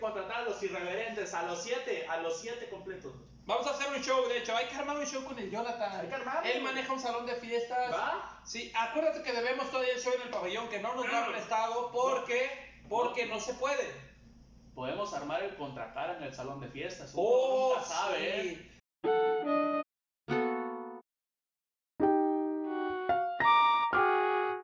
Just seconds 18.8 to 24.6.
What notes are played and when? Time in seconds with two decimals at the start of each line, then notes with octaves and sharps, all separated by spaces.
19.04 A4 F#5
19.45 D4 D#5
20.28 A#3 B3 F#4 A4
22.00 D#4 G4 G5
22.67 F#4
23.09 F5
23.40 A#5 D6 A#6
23.93 F#4 G#4 G5 D6 F6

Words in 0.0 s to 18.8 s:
contratar a los irreverentes, a los siete, a los siete completos. Vamos a hacer un show, de hecho. Hay que armar un show con el Jonathan. Hay que armarlo. Él maneja un salón de fiestas. ¿Va? Sí, acuérdate que debemos todavía el show en el pabellón, que no nos lo han prestado porque, porque no se puede. Podemos armar el contracara en el salón de fiestas. Uno Oh, nunca sabe, sí. ¿eh?